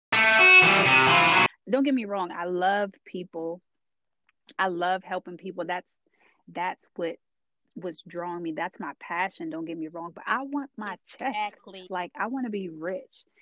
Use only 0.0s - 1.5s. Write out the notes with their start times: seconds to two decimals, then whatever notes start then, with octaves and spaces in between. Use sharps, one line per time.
0.13 A3
0.38 F#4
0.62 E3 G3
0.86 C3
1.07 E3 F4
1.33 A#2 F#3